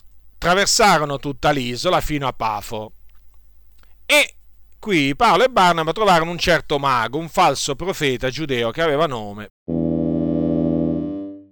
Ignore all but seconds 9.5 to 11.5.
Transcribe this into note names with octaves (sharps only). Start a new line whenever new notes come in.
E2 G2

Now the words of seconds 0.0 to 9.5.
traversarono tutta l'isola fino a Pafo. E qui Paolo e Barnaba trovarono un certo mago, un falso profeta giudeo che aveva nome